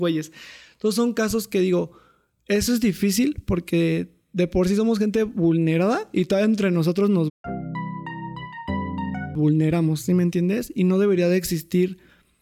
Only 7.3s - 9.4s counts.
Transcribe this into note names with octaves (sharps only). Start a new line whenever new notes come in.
C2 C3 E3 G3 F5
B5
A#5
B5
A#5
F2 D3 G3 C4 B5
A#5
F#5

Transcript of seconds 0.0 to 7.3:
güeyes. Entonces son casos que digo, eso es difícil porque de por sí somos gente vulnerada y todavía entre nosotros nos